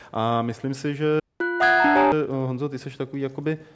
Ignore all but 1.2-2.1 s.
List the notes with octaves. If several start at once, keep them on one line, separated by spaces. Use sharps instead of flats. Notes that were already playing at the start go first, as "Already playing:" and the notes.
F4 F#6
E5 F#5 D#6 F#6 G#6
D4 A5 A#5
G4 C#5 G#5 A#5 D#6